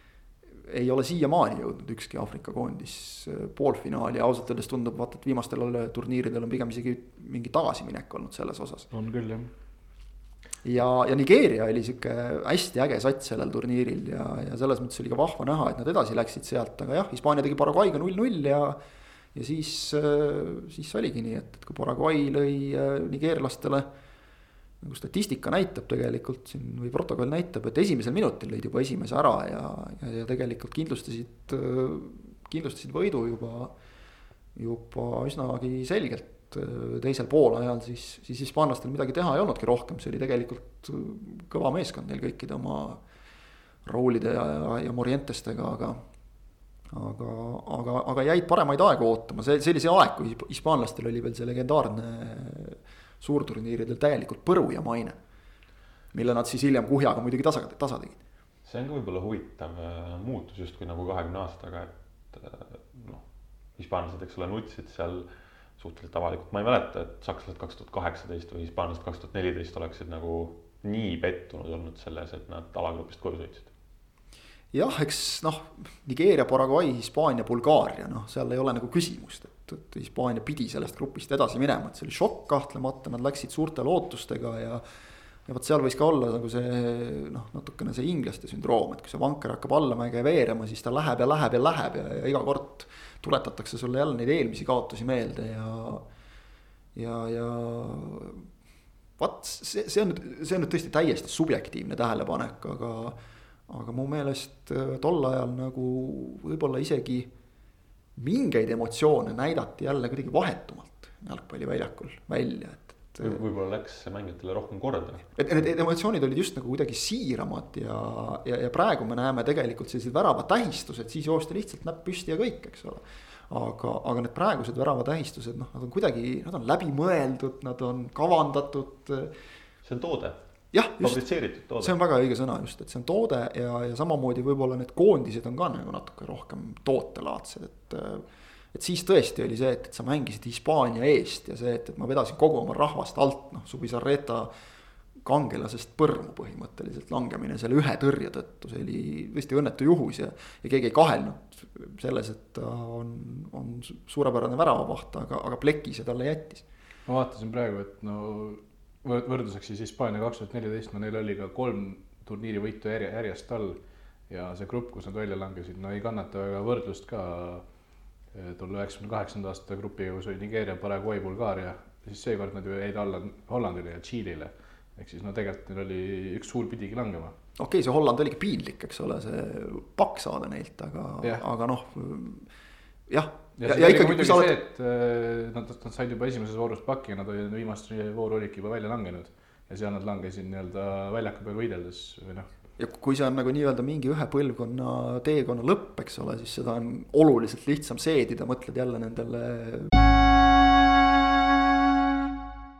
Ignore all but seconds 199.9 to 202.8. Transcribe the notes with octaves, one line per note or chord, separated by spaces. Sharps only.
G#1 C#4 F#5